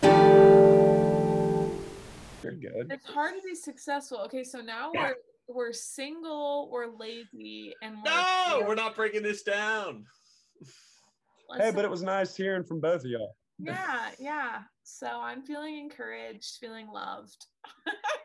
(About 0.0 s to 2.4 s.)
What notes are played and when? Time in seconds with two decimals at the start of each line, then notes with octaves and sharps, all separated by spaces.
0.03 G2 D#3 F3 A3 G4 D5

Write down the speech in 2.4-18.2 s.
You're sorry. good. It's hard to be successful. Okay, so now we're we're single, we're lazy, and we're No, we're not breaking this down. Let's- Hey, but it was nice hearing from both of y'all. yeah, yeah. So I'm feeling encouraged, feeling loved.